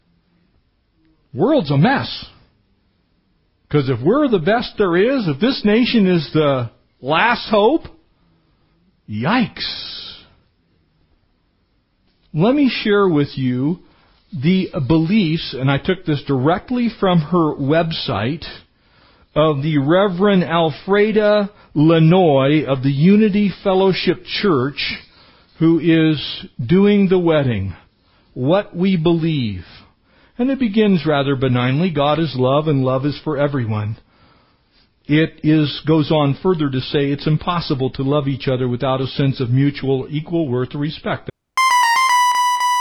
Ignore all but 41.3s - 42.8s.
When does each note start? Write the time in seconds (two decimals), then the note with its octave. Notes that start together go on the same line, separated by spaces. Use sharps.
41.57 C6
41.71 B5
41.83 A#5
41.96 C6
42.09 B5
42.35 B5
42.60 B5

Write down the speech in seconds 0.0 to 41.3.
World's a mess. Because if we're the best there is, if this nation is the last hope, yikes. Let me share with you the beliefs, and I took this directly from her website, of the Reverend Alfreda Lanoix of the Unity Fellowship Church, who is doing the wedding. What we believe. And it begins rather benignly. God is love and love is for everyone. It is, goes on further to say it's impossible to love each other without a sense of mutual equal worth or respect.